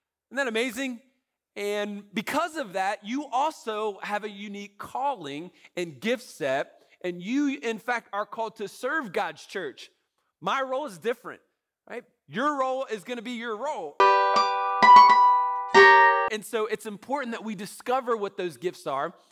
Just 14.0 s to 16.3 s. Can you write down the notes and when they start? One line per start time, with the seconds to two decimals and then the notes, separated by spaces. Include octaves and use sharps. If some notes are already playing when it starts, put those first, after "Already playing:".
Already playing: G4 B4 D5
14.36 D6
14.83 B5
14.96 C#6
15.09 B5
15.74 G4 A#4 C#5 A#5